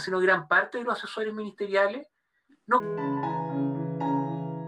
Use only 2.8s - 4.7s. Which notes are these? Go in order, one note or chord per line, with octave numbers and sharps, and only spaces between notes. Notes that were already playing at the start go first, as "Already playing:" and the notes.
Already playing: E3 G#3
C#3 A5 B5
A5
E3 G#5 A#5
C#3
E3
C#3 G#5 A#5
E3